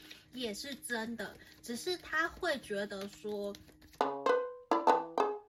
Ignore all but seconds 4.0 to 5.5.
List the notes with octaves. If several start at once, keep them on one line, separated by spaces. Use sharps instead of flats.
C#3
B4 C5
E4 D5
E3 G5 A5
G#4 G5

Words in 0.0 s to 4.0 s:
也是真的，只是他会觉得说。